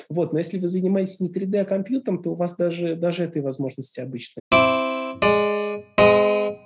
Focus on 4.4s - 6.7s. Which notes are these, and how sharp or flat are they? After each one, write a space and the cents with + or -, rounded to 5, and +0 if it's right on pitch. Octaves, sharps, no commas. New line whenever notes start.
C4 +0 E4 +0 D6 -10
G#3 +0 D5 +15
G#3 +0 C4 -45 D#5 +0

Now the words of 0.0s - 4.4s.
Вот, но если вы занимаетесь не 3D-компьютером, то у вас даже, даже этой возможности обычно